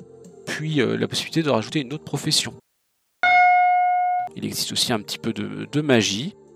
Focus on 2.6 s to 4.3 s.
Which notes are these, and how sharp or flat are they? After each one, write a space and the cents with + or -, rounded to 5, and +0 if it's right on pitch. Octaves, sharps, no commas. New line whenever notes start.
F#5 -45